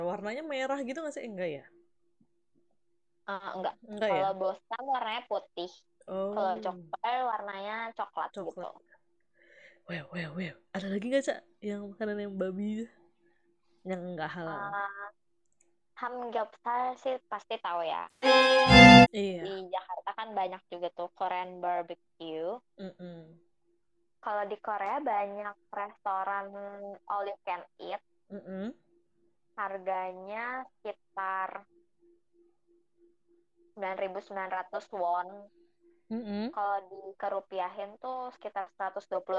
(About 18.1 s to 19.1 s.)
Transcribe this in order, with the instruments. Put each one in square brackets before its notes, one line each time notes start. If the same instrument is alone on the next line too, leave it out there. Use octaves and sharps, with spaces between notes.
[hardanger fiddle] C4 G#5
[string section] C2 B3 A5 [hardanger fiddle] F5